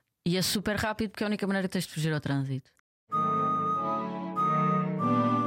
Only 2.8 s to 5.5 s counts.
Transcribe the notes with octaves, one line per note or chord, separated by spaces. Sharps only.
G#2 D#3 F#3 A3 C4 D#6
D3 F#3 A3 C#4 E4
D#3 F#3 A3 D#6
A#2 G3 B3 D4 D6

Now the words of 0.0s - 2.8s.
E é super rápido porque é a única maneira que tens de fugir ao trânsito.